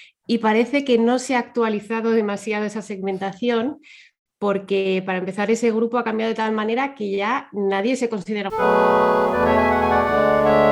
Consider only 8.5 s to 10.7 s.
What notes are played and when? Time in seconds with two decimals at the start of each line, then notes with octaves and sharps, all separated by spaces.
8.51 A4
8.58 B2 F#3 A3 G#4 B4
9.32 E2 B2 A3 B4 D5
9.45 C#5 E5
9.57 E5 G#5
9.70 F#5
9.81 G#5
9.90 D5 F#5
10.08 D2 D3 G#3
10.45 C#5 E5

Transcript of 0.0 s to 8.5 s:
y parece que no se ha actualizado demasiado esa segmentación porque para empezar ese grupo ha cambiado de tal manera que ya nadie se considera